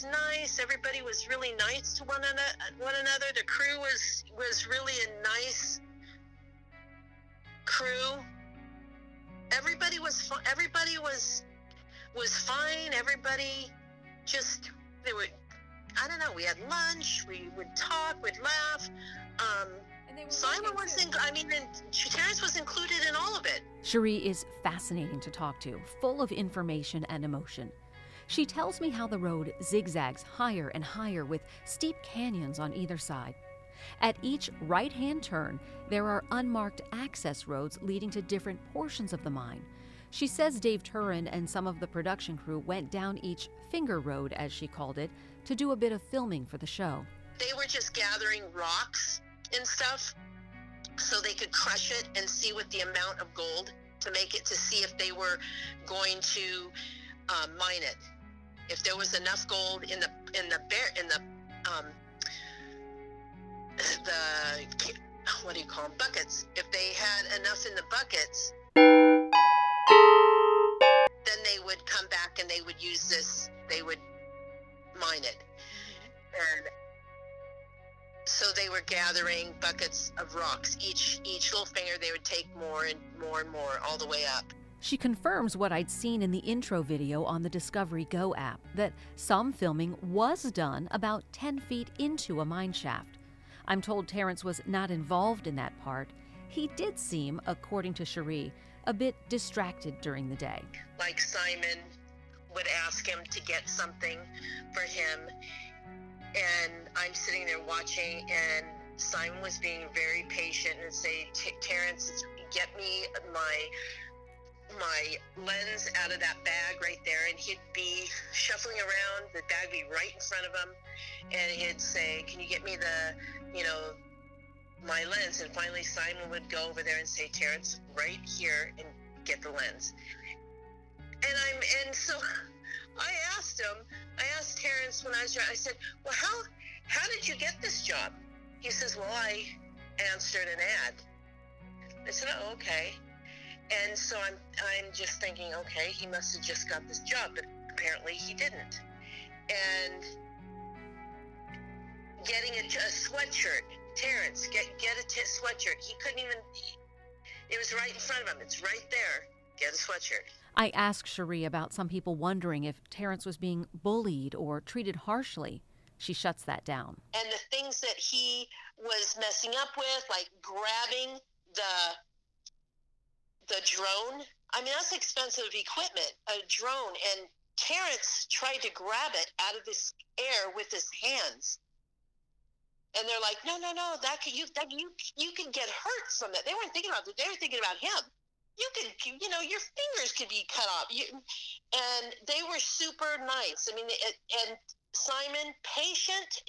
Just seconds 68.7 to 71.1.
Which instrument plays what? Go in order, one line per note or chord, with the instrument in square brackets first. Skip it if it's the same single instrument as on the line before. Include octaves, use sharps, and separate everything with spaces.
[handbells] D#4 B4 G5
G#5 B5
G#4 A4 A5 A#5 C6
C5 D5 G#5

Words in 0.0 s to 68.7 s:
nice. Everybody was really nice to one another. One another. The crew was was really a nice crew. Everybody was everybody was was fine. Everybody just they were I don't know. We had lunch. We would talk. We'd laugh. Um, Simon was in. I mean, and Terrence was included in all of it. Cherie is fascinating to talk to, full of information and emotion. She tells me how the road zigzags higher and higher with steep canyons on either side. At each right hand turn, there are unmarked access roads leading to different portions of the mine. She says Dave Turin and some of the production crew went down each finger road, as she called it, to do a bit of filming for the show. They were just gathering rocks and stuff so they could crush it and see what the amount of gold to make it to see if they were going to uh, mine it. If there was enough gold in the in the bear in the um, the what do you call them buckets? If they had enough in the buckets,